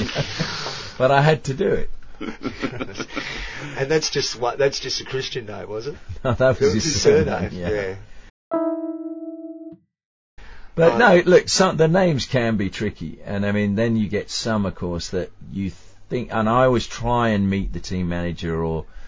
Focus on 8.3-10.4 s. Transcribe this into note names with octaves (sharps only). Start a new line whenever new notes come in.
D#4 E4 E5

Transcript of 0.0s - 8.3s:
you know. but I had to do it. and that's just what that's just a Christian name, was it? that That was was his his surname. surname. yeah. Yeah.